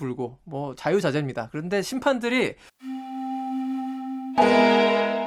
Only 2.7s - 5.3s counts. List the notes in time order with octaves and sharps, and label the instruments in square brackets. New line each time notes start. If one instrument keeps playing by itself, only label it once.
[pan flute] C4
[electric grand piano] G#3 B3 [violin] E4 A#4 [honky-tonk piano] B4 E5 G#5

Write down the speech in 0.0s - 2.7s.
불고 뭐 자유자재입니다. 그런데 심판들이